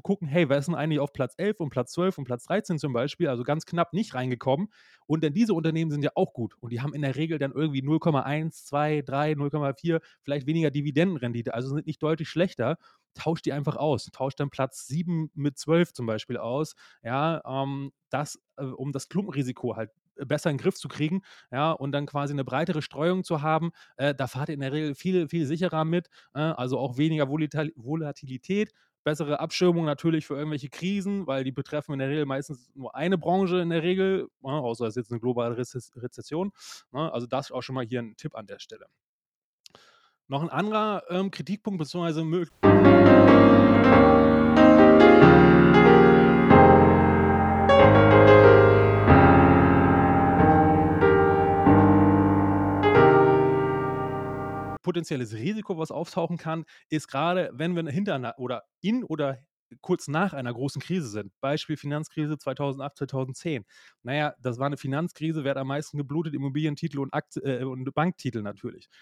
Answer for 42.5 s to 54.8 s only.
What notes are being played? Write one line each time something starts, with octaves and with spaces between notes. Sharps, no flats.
G#1 G2 F3 D#4 G4
C#4 F4
C4 D#4
A#3 C#4
A#3
C4
D#2 D#3 A#3 C#4
C4 D#4
D#4 G4
F4 G#4
D#2 C#3 F3
G#4
G4 A#4
F1 F2 C3 D#3 G#4 C5
C#5
G#1 G#2 D#3 G#4 C5
A#4 C#5
G#4 C5
G#4 C5
G4 A#4
F1 F2 C#3 F3
G1 F2 D#3
G4 A#4
G1 G2 D#3
G#4
C3 D#3 G4 A#4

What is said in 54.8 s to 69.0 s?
potenzielles Risiko, was auftauchen kann, ist gerade, wenn wir hinter oder in oder kurz nach einer großen Krise sind. Beispiel Finanzkrise 2008, 2010. Naja, das war eine Finanzkrise, wer hat am meisten geblutet? Immobilientitel und, Akt äh, und Banktitel natürlich.